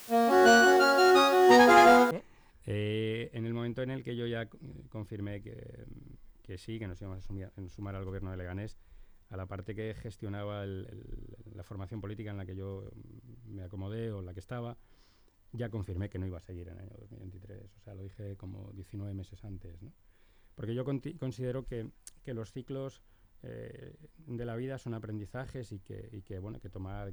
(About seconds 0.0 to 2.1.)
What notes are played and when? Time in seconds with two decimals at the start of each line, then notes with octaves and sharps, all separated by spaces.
0.10 A#3
0.28 C#4 F#4
0.45 A#3 F#6
0.62 C#4 F#4
0.79 C#4 F6
0.97 F#4 F6
1.15 C#4 D#6
1.33 F#4
1.50 B3 A#5
1.59 G#5
1.67 F4 G#4 F5
1.76 G#5
1.84 B3 F5